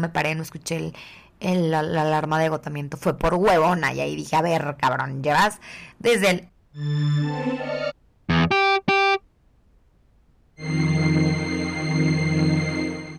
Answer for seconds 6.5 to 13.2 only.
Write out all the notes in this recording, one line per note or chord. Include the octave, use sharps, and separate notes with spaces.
D3 A6
B3 C4 A5
D5 D#5 F6 C#7
E2
G4
G4
F2 D#3 C7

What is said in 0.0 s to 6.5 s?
me paré, no escuché el, el, la, alarma de agotamiento, fue por huevona. Y ahí dije, a ver, cabrón, llevas desde el